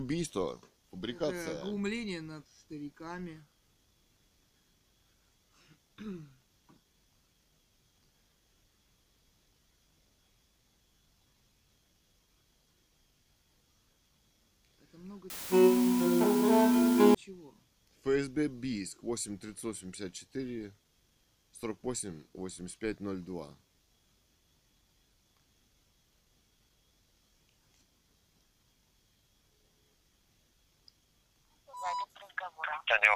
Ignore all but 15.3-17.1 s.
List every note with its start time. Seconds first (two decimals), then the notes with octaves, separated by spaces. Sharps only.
15.52 F#3 B3
15.76 B3
16.00 F3 F4
16.20 A3
16.24 G#3 B3
16.42 G#3
16.49 A3 B3
16.74 F4
16.98 G#3 B3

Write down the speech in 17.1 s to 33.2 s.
чего. ФСБ Бийск 8 384 48 85 02. Запись разговора. Отдел